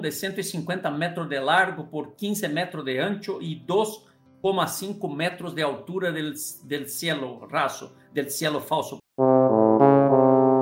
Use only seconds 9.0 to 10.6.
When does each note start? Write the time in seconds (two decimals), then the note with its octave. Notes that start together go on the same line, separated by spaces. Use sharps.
9.19 C3
9.49 A2
9.80 C#3
10.10 C3